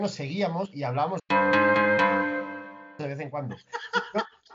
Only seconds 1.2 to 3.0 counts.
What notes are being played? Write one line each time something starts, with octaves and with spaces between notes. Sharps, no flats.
G2 C5
G#2
G#2
G2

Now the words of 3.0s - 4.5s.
de vez en cuando. Yo